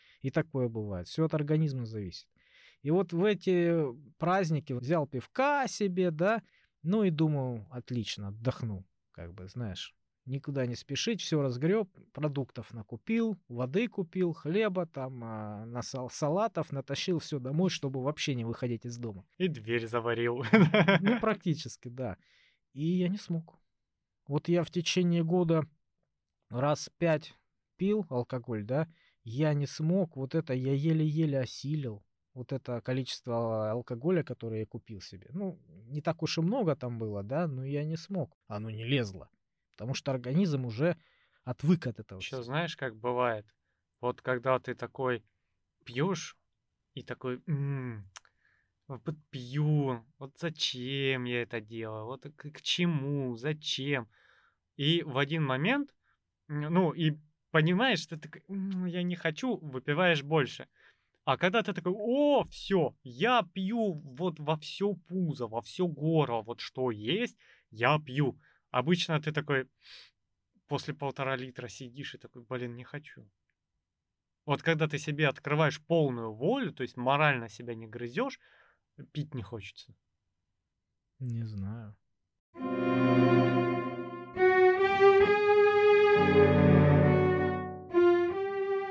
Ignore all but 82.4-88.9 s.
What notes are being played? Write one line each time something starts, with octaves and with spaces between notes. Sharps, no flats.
B2 G3 C4 F4
F#4
G4
G#4
F#2 D3 F#3 B3 D4
F#4
F4
G4